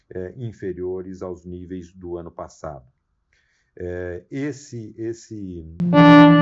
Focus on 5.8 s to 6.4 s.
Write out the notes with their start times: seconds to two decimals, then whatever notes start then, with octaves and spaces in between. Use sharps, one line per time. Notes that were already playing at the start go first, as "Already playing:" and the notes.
Already playing: F3
5.93 E3 D4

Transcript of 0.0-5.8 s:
inferiores aos níveis do ano passado. esse, esse,